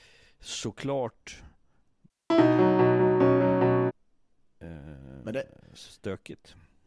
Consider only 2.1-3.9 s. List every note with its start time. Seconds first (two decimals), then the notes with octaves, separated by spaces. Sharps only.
2.30 E4
2.38 B2 D#4
2.59 F#3
2.79 B2
2.99 F#3
3.20 B2 C#4
3.41 F#3
3.61 B2